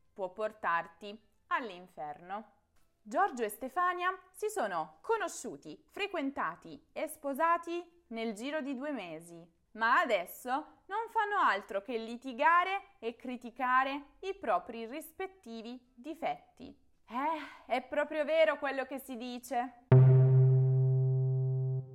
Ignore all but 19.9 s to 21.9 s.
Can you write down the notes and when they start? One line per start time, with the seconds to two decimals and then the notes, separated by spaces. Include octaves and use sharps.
19.92 C3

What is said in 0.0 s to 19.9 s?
Può portarti all'inferno. Giorgio e Stefania si sono conosciuti, frequentati e sposati nel giro di due mesi, ma adesso non fanno altro che litigare e criticare i propri rispettivi difetti. Eh, è proprio vero quello che si dice.